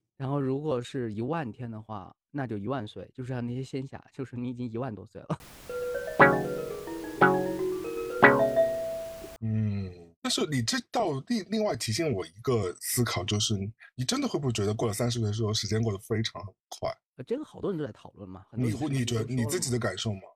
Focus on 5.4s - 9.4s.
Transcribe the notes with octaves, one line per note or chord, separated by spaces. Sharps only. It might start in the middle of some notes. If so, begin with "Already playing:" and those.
B4
B4
C#5
D#5
D#2 C#3 F#3 C#4 C#5
D#5
B4
A#4
G#4
E4
D#4
C#3 F#3 C#4 E4
D#4
E4
F#4
G#4
A#4
A#4
B4
C#2 B2 G#3 C#4 G#4 C#5
E5
E5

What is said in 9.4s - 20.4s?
嗯，但是你这倒另另外提醒我一个思考，就是你真的会不会觉得过了三十岁之后，时间过得非常很快？这个好多人都在讨论嘛，你会你觉得你自己的感受吗？